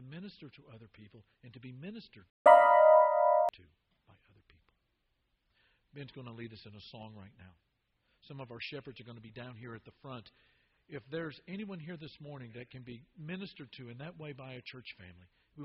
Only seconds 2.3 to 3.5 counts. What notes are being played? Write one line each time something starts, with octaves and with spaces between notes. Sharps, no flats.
D5 D#5 F5 A#5 B5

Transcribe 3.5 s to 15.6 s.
to by other people. Ben's going to lead us in a song right now. Some of our shepherds are going to be down here at the front. If there's anyone here this morning that can be ministered to in that way by a church family, we